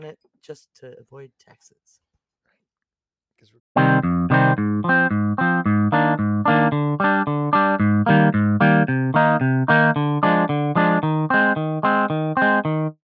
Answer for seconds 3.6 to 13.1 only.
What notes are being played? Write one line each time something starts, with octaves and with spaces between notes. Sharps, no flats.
C3 D#3 G3 C4
F2
C3 D#3 G3 C4
G#2
F3 C4
G#2
F3 C4
G#2
D#3 A#3 D4
G#2
D#3 A#3 D4
D3
G3 D4
D3
G3 D4
G#2
D#3 G3 A#3
G#2
D#3 G3 A#3
C3
D#3 A#3 D#4
C3
D#3 A#3 D#4
D3
F3 G#3 D4
D3
F3 G#3 D4
D#3
G#3 C4
D#3
G#3 C4
D#3
C4
G#3
D#3